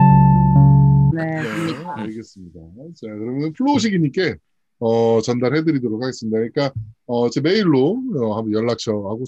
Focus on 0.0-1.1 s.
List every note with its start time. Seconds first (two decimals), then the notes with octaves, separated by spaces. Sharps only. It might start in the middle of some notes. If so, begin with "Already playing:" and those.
Already playing: C#3 F#3 A5
0.11 C#2
0.33 C#2
0.56 C#3